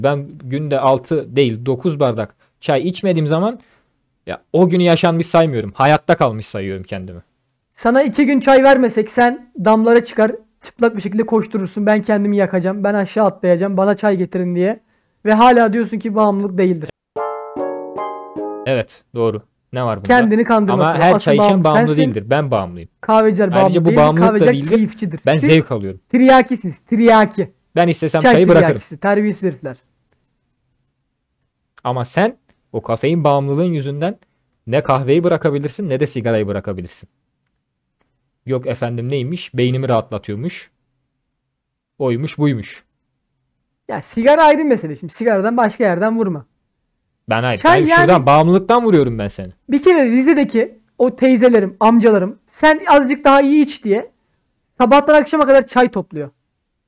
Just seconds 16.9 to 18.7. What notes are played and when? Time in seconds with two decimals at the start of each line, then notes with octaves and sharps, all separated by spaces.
17.16 A4 D5 F5 G#5 C6
17.56 D4 F#4 A#4 C#5
17.96 G4 A#4 D#5 G#5 C6
18.36 D#4 G#4 C5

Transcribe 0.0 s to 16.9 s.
Ben günde 6 değil 9 bardak çay içmediğim zaman ya o günü yaşanmış saymıyorum. Hayatta kalmış sayıyorum kendimi. Sana 2 gün çay vermesek sen damlara çıkar çıplak bir şekilde koşturursun. Ben kendimi yakacağım. Ben aşağı atlayacağım. Bana çay getirin diye. Ve hala diyorsun ki bağımlılık değildir.